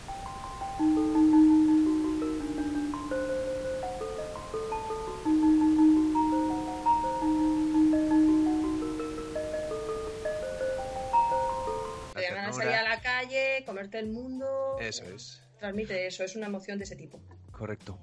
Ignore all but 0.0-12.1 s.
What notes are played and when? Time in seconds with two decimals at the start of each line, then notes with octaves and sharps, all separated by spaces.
0.08 G5
0.26 C6
0.44 C6
0.61 G5
0.79 D#4
0.97 A4
1.15 D#4
1.33 D#4
1.50 D#4
1.68 D#4
1.86 F#4
2.04 F#4
2.22 A#4
2.40 D4
2.58 D4
2.75 D4
2.94 C6
3.11 C5
3.29 C5
3.47 C5
3.65 C5
3.83 F#5
4.01 A4
4.18 D#5
4.36 C6
4.54 A4
4.72 A5
4.90 A4
5.07 F#4
5.25 D#4
5.43 D#4
5.61 D#4
5.79 D#4
5.96 F#4
6.15 A#5
6.32 C5
6.50 F#5
6.68 F#5
6.86 A#5
7.04 C5
7.22 D#4
7.39 D#4
7.57 D#4
7.74 D#4
7.93 D#5
8.11 D#4
8.29 F#4
8.46 F#5
8.64 F#4
8.82 A#4
9.00 A#4
9.18 A#4
9.35 D#5
9.53 D#5
9.71 A4
9.89 A4
10.07 A4
10.25 D#5
10.43 C5
10.61 C5
10.78 G5
10.96 G5
11.13 A#5
11.32 C5
11.49 C6
11.67 A4
11.85 C6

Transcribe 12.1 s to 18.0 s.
Te dan ganas de salir a la calle, comerte el mundo. Eso es, Transmite eso, es una emoción de ese tipo. correcto.